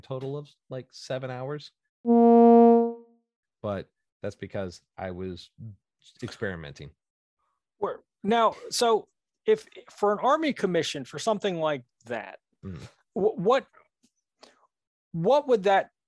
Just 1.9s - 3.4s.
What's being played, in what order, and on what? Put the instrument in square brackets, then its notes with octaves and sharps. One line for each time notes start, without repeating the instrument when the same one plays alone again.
[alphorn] A#3